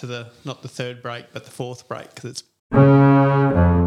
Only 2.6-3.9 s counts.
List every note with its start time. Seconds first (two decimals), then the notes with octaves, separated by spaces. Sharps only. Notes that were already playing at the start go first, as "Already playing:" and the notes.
2.74 C#3
3.53 F2